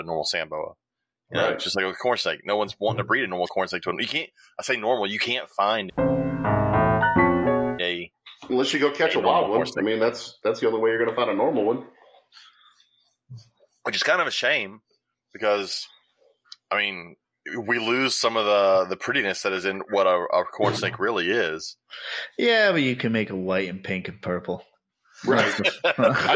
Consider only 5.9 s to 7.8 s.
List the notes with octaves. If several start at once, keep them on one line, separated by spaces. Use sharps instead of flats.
A1 C3 C5
C2 G#2
E1 A2
A#5 F#6 A6
F2 C#4 F4 A5 C#6 B6
B2 G#4 C#5